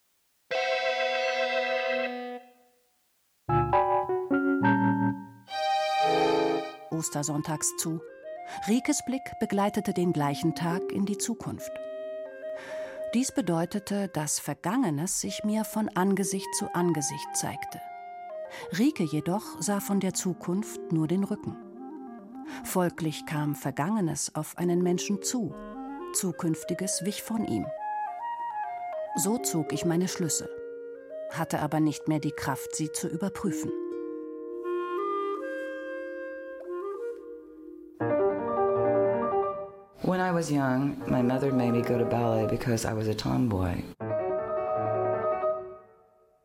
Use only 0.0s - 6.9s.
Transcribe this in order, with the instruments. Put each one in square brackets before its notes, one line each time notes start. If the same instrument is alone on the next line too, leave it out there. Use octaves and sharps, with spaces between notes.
[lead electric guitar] B4 F#5 [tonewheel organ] C5 E5
[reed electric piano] C#2 A#2 D3 F4 G#5 E6
F#4 D5 G5 G#5 B5
F#4
C#4 F#4 F6
A#2 G3 C#4 A5 A#5 G6
[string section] D#5 G5
[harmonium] C#3 E3 A4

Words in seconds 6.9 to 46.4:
Ostersonntags zu. Rikes Blick begleitete den gleichen Tag in die Zukunft. Dies bedeutete, dass Vergangenes sich mir von Angesicht zu Angesicht zeigte. Rike jedoch sah von der Zukunft nur den Rücken. Folglich kam Vergangenes auf einen Menschen zu, Zukünftiges wich von ihm. So zog ich meine Schlüsse, hatte aber nicht mehr die Kraft, sie zu überprüfen. When I was young, my mother made me go to ballet because I was a tomboy.